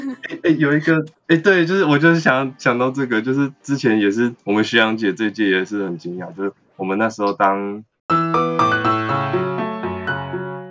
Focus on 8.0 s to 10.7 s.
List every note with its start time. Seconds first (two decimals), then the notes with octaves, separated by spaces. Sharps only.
8.10 E3 E6
8.34 B3 D6
8.59 A2 D6
8.72 F#6
8.84 A2 E6
9.09 C#3 E6
9.33 F#3
9.58 A3
9.83 F#2
10.07 C#3 F#6
10.33 F#3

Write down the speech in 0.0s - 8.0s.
哎，有一个哎，对，就是我就是想想到这个，就是之前也是我们徐阳姐这届也是很惊讶，就是我们那时候当